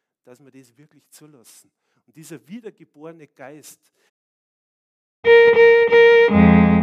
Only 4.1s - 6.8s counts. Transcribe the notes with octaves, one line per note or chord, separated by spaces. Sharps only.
A#4
A#4
A#4
F2 G#3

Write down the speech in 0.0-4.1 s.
dass wir das wirklich zulassen. Und dieser wiedergeborene Geist,